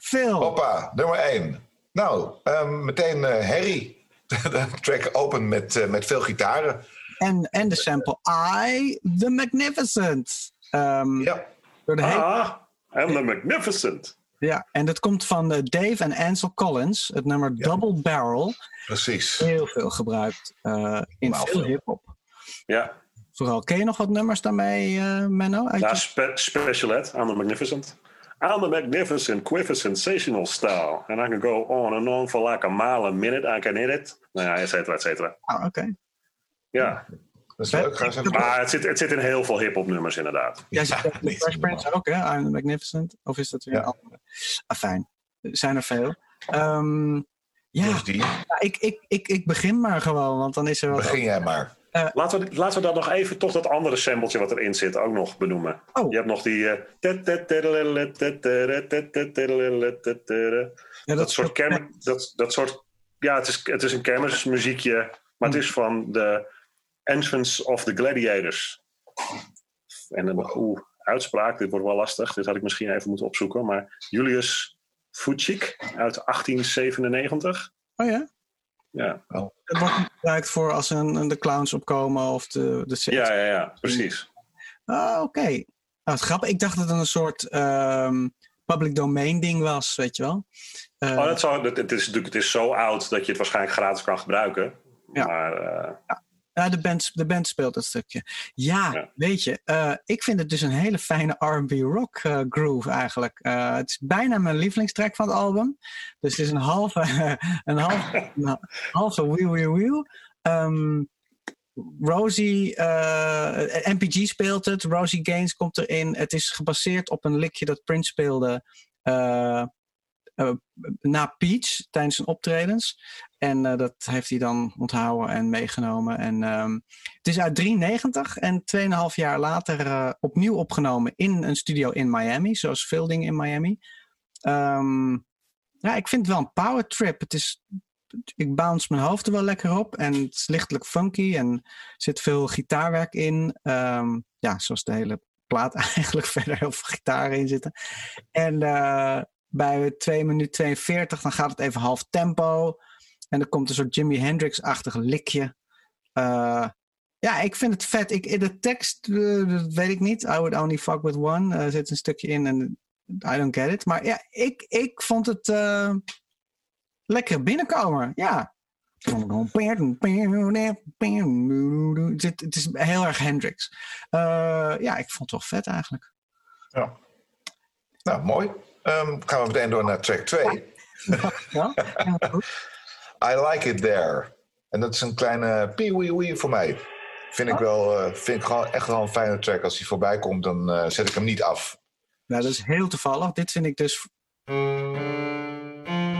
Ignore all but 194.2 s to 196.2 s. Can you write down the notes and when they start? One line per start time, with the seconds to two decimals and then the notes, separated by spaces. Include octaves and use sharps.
194.48 C#3
194.93 D3
195.85 F3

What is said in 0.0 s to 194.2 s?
Phil. Hoppa, nummer één. Nou, ehm, meteen eh Harry. De track open met, eh, met veel gitaren. En, en de sample I, The Magnificent. Ehm, Ja, door de Ah, I'm the Magnificent. ja, en dat komt van eh, Dave en Ansel Collins. Het nummer Double Barrel. precies. Heel veel gebruikt eh, in veel hip-hop. Ja, Vooral, ken je nog wat nummers daarmee, eh, Menno? Uit spe special ed, I'm the Magnificent. I'm the Magnificent, quiff sensational style. And I can go on and on for like a mile a minute. I can hit it. Nou ja, et cetera, et cetera. Ah, Oké. Ja, Dat is leuk. Even- maar het zit, het zit in heel veel hip-hop nummers inderdaad. Jij zegt Ja, niet Fresh Prince ook, hè? I'm the Magnificent. Of is dat weer Ja. een andere? Ah, fijn. Er zijn er veel. Ehm, ja, Dus die. ja, ik, ik, ik, ik begin maar gewoon, want dan is er wat... Begin jij maar. Laten we, laten we dan nog even toch dat andere sampletje wat erin zit ook nog benoemen. Oh. Je hebt nog die... dat soort kermis, dat, dat soort, ja, het is, het is een kermismuziekje, maar het is van de Entrance of the Gladiators. En dan, oeh, uitspraak, dit wordt wel lastig, dit had ik misschien even moeten opzoeken, maar Julius Fuchik uit 1897. Oh ja? Ja, Het wordt niet gebruikt voor als een, de clowns opkomen of de... de ja, ja, ja precies. Ah, oké. Nou, het grappig. Ik dacht dat het een soort ehm, public domain ding was, weet je wel. Eh, Oh, dat zou, het, is natuurlijk, het is zo oud dat je het waarschijnlijk gratis kan gebruiken. Ja. Maar eh, Ja, de band, de band speelt dat stukje. Ja, Ja. weet je, eh, ik vind het dus een hele fijne R&B rock eh, groove eigenlijk. Eh, het is bijna mijn lievelingstrack van het album. Dus het is een halve, een halve, een halve wheel, wheel, wheel. Ehm, Rosie, eh, MPG speelt het. Rosie Gaines komt erin. Het is gebaseerd op een likje dat Prince speelde eh, eh, na Peach tijdens zijn optredens. En eh, dat heeft hij dan onthouden en meegenomen. En ehm, het is uit 93 en 2,5 jaar later eh, opnieuw opgenomen in een studio in Miami, zoals veel dingen in Miami. Ehm, ja, ik vind het wel een power trip. Het is, ik bounce mijn hoofd er wel lekker op en het is lichtelijk funky en er zit veel gitaarwerk in. Ehm, ja, zoals de hele plaat eigenlijk verder heel veel gitaren in zitten. En eh, bij 2 minuten 42 dan gaat het even half tempo. En er komt een soort Jimi Hendrix-achtig likje. Eh, ja, ik vind het vet. Ik, de tekst, eh, dat weet ik niet. I would only fuck with one. Er zit een stukje in en I don't get it. Maar ja, ik, ik vond het eh, lekker binnenkomen. Ja. Het, is heel erg Hendrix. Eh, ja, ik vond het wel vet eigenlijk. Ja. Nou, mooi. Ehm, gaan we meteen door naar track 2. Ja. I like it there. En dat is een kleine pee-wee-wee voor mij. Vind ik wel, eh, vind ik gewoon echt wel een fijne track. Als hij voorbij komt, dan eh, zet ik hem niet af. Nou, dat is heel toevallig. Dit vind ik dus.